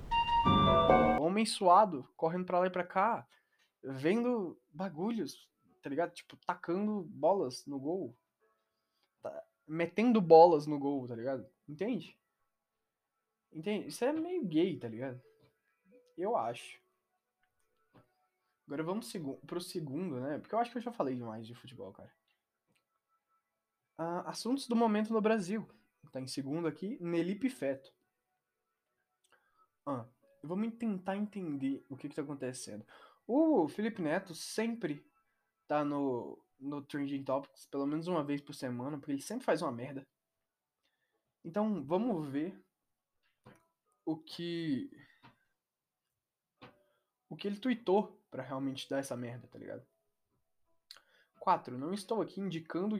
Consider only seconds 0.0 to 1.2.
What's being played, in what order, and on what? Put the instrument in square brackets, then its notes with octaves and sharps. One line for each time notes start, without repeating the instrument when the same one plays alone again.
[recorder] A#5
A#5
[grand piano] D1 G1 A#5 [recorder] D6
[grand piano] B4 C#5 E5
[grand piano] D#2 B4 C5 [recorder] F#5